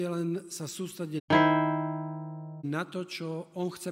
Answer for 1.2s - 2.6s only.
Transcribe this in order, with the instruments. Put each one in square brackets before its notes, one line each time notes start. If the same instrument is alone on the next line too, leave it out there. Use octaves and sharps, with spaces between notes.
[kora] D#3 E4 C5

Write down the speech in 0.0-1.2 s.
je len sa sústrediť